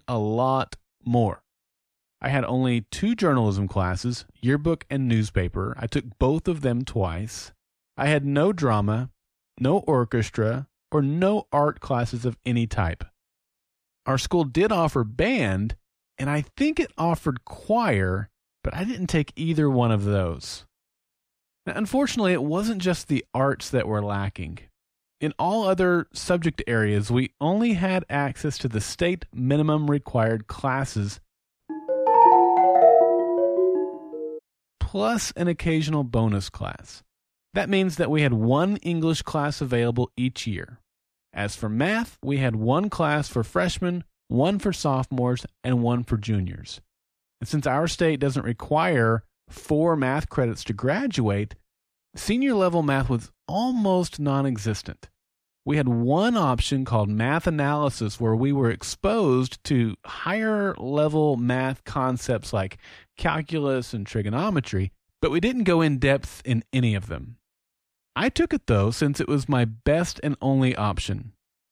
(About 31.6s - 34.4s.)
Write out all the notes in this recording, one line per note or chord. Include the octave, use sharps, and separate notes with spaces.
D#4
C5
A#4 A5
A#5
F4 A5
F#5
F4
F#5
C#5
F5
A#4 E5
F4
F4
C#5
F#4
D#4
D#4
A#4